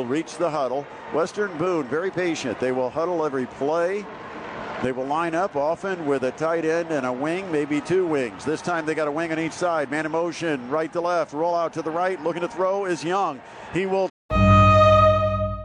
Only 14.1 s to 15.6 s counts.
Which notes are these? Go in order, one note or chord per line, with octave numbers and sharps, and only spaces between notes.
A1 G2 D#5